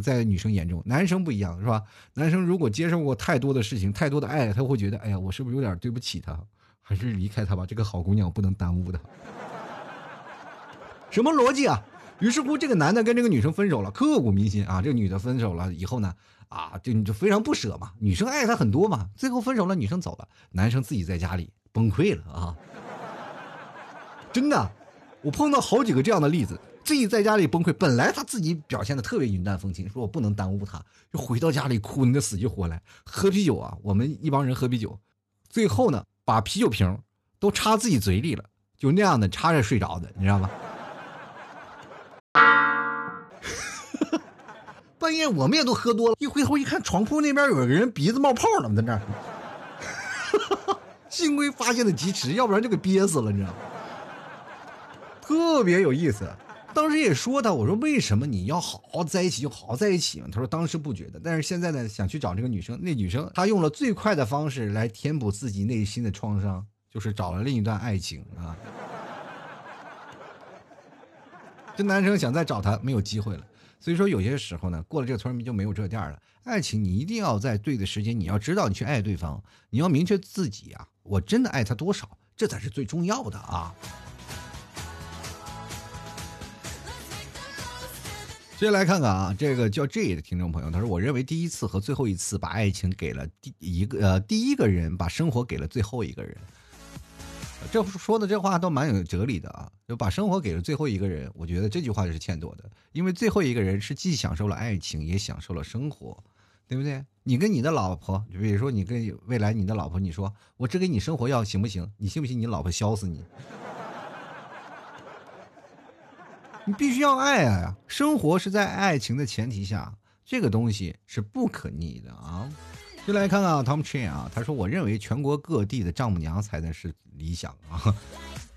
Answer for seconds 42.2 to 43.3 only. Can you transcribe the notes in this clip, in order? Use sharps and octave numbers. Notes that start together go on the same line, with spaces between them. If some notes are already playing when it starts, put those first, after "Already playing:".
D3 A#3 C#4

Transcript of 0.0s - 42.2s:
在女生眼中，男生不一样是吧？男生如果接受过太多的事情，太多的爱，他会觉得哎呀，我是不是有点对不起他？还是离开他吧？这个好姑娘我不能耽误的。什么逻辑啊？于是乎，这个男的跟这个女生分手了，刻骨铭心啊！这个女的分手了以后呢，啊，就你就非常不舍嘛。女生爱他很多嘛，最后分手了，女生走了，男生自己在家里崩溃了啊！真的，我碰到好几个这样的例子，自己在家里崩溃。本来他自己表现的特别云淡风轻，说我不能耽误他，就回到家里哭的死去活来，喝啤酒啊！我们一帮人喝啤酒，最后呢，把啤酒瓶都插自己嘴里了，就那样的插着睡着的，你知道吗？